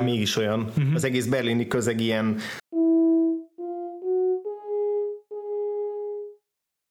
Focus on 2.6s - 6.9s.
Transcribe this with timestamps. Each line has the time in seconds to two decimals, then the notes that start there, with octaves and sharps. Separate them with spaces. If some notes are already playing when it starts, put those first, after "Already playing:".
2.73 E4
3.59 F4
4.03 F#4
4.46 G#4
5.32 G#4